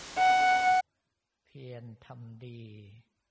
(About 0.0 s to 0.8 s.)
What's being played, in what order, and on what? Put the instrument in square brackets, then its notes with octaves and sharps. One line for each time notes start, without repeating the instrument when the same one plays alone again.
[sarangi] F#5